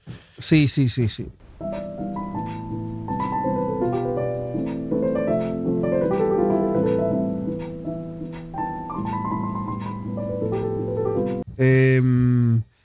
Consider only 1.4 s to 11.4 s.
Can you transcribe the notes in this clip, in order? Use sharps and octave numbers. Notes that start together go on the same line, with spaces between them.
E3 G3 B3 E5
D5
E3 G3 B3 F5
B5
A2 E3 B3 A5
A2 E3 B3
C3 E3 G3 B3 A5
B5
A5
C3 E3 G3 B3 C5
B4
A4
B2 B3 F4
G4
B4
B2 D5
B3
E3 A3 C4
E3 A3 C4 B4
C5
D5
C3 F3 A3 C4 E5
C3 F3 A3 C4
D5
C5
E3 G3 B3 B4
G4
A4
G4
E3 G3 B3 F4
E4
A4
A2 E3 G3 C4 B4
A4
B4
E5
A2 E3 G3 C4 E5
E3 B3
E3 B3 E5
E3 B3
G5
E3 B3 A5
D6
A2 E3 G3 B3 C6
A5
B5
C6
A2 E3 G3 B3 B5
C6
C6
A2 G3 B3 C6
B5
A2 G3 B3
D5
B4
A2 F3 B3 A4
G4
A4
A2 F3 B3
B4
A4
G4
C3 G3 B3 F4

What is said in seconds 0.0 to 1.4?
Sí, sí, sí, sí.